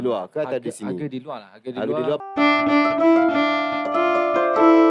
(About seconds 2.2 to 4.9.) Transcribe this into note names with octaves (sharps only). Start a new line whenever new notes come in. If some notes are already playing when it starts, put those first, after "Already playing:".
Already playing: G4
D4 E5
D4 E5
E5
E4 E5
F5
D4
D5
F4 E5
D5
C5
E4 A4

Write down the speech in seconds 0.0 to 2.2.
luar ke atau di sini? Harga di luar lah. Harga di harga luar, di luar